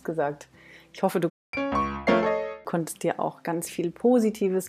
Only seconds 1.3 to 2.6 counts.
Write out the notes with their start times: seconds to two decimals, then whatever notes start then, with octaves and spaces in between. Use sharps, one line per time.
1.53 C#4 D7
1.72 C#2 C#6
2.07 F3 A3 A#4 C#5 F5 C7
2.23 A4 C#5 D#5